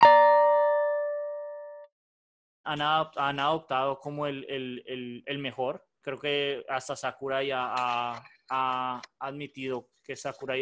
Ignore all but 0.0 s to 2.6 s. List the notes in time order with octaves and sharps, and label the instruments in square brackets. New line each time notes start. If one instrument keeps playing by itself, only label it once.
[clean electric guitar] D5 A#5